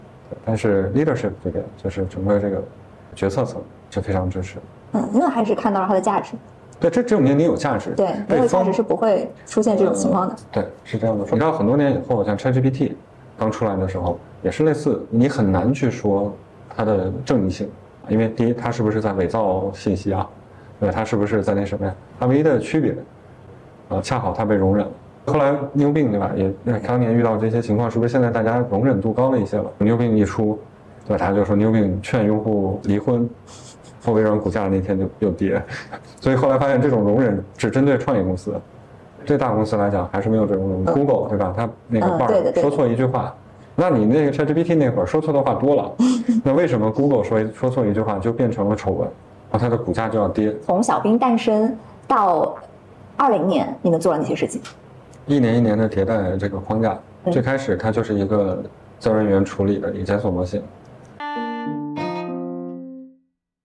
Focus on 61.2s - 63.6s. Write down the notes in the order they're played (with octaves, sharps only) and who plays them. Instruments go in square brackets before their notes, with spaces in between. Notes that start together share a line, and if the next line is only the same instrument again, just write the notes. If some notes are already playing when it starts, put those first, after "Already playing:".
Already playing: [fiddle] D4
[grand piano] A#3
D3
[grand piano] F3 [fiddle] D#4
[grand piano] C4